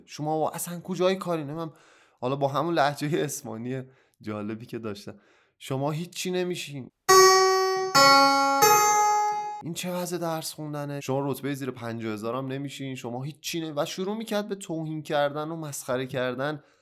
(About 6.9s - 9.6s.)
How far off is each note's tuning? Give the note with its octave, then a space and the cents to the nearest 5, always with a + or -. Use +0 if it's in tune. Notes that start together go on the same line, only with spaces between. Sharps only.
F#4 +40
C#4 -10
G#4 +15